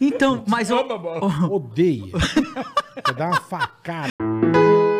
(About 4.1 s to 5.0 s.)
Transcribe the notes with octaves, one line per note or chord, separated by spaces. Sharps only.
A2
E3
G#4 B4
G#3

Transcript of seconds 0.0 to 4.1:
Então, mas o. Odeia. Quer dar uma facada.